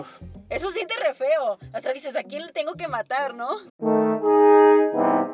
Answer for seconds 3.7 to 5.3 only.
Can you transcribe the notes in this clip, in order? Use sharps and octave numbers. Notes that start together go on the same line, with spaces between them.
D#3 A3
D#4 G#4
C3 E3 G3 B3 D#4